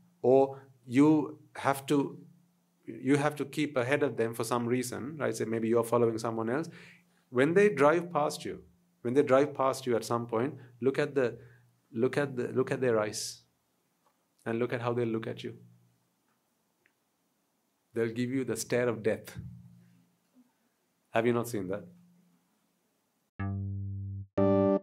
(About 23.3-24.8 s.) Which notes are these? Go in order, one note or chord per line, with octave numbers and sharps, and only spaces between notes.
G2
G#2 G3 D4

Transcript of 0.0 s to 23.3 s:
or you have to you have to keep ahead of them for some reason, right? Say maybe you're following someone else. When they drive past you, when they drive past you at some point, look at the look at the look at their eyes and look at how they'll look at you. They'll give you the stare of death. Have you not seen that?